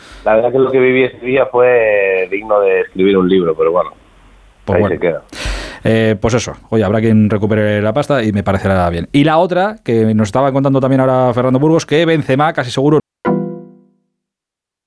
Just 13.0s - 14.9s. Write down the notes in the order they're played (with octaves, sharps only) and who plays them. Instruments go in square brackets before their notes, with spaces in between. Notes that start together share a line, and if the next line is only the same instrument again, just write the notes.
[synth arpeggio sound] E3 G3 B3 F4 B4